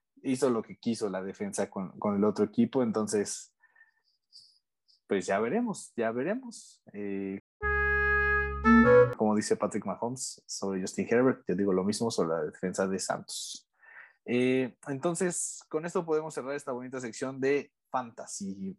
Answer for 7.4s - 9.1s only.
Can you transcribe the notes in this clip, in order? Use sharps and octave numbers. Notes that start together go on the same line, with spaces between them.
C#2 G#4
A#3 A4
B2 C#4 B4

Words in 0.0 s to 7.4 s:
hizo lo que quiso la defensa con, con el otro equipo. Entonces, pues ya veremos, ya veremos. Eh,